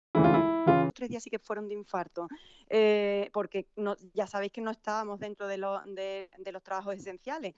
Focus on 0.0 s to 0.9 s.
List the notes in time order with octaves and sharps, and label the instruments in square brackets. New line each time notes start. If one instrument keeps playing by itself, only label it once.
[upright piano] E1 D2 C#3 E3 E4
F4
E4
C#3 E3 F4